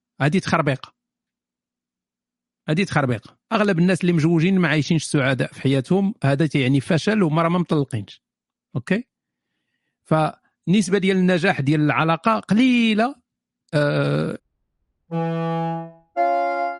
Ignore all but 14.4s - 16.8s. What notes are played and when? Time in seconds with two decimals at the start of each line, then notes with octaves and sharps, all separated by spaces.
15.11 E3
16.16 C#4 F4 F5